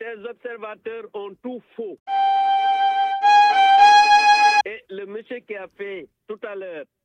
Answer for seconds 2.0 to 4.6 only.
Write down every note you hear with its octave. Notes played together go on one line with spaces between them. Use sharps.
G5
G#5
G5
G#5